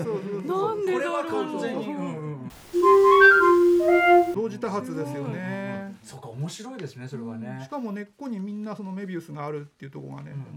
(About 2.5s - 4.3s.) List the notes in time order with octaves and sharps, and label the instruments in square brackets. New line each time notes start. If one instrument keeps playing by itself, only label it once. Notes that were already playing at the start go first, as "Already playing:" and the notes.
[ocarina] F4
[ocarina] G4 [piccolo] C6
[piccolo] C6
C#6
G6
F6
[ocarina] F4 [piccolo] C6
[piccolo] D#5
F5